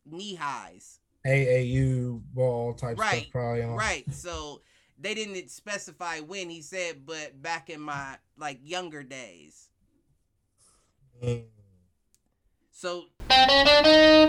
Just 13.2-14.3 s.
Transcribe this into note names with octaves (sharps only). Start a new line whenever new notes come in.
C4
C#4
D4
D#4